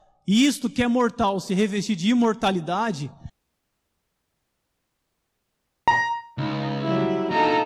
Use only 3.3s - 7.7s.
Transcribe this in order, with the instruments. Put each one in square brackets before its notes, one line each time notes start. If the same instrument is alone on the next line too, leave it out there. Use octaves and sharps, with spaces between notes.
[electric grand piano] A#5
[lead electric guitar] C#2 [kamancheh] D#4
[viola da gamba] F#3 G3 [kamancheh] E4
[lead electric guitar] D4 F4 [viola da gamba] D#4 A4 [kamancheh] A#5